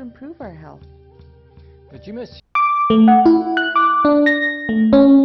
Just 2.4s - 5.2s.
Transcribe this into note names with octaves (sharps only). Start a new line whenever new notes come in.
D6
A3
F#5
E4
F#6
D6
D4
A#6
A3
C#4